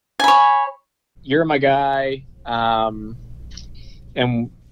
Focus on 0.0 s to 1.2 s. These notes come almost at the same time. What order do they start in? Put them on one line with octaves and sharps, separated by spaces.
G#5 B5 C#5